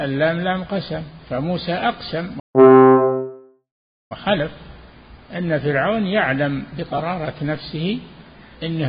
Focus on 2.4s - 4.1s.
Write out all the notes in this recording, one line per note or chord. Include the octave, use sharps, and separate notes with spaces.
C3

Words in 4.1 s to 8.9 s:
وحلف أن فرعون يعلم بقرارة نفسه إنه